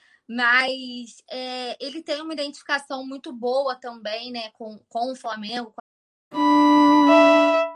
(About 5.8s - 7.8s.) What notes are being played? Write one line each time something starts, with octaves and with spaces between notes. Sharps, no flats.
D4 B5
E5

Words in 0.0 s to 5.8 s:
mas é, ele tem uma identificação muito boa também, né, com, com o Flamengo, com